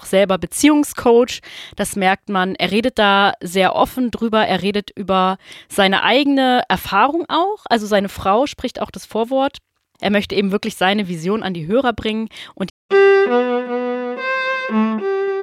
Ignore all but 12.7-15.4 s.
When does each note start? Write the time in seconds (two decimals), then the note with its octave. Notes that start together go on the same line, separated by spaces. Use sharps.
12.91 G4
13.29 B3
13.69 B3
14.20 C5
14.72 A3
15.01 G4